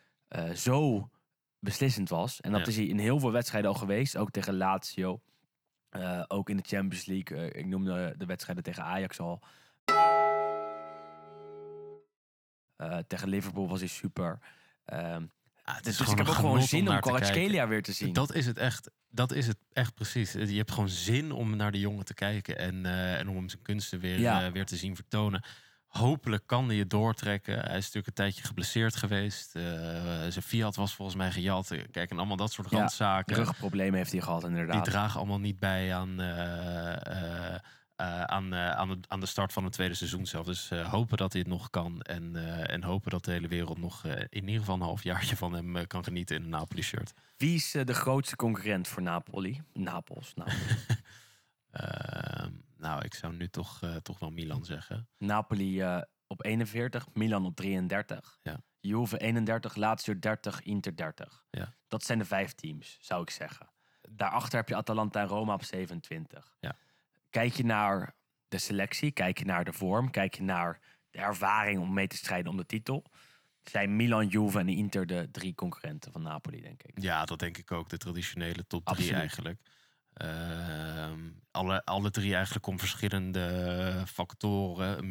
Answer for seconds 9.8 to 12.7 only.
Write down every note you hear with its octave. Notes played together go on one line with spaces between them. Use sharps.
D#2 G#4 E5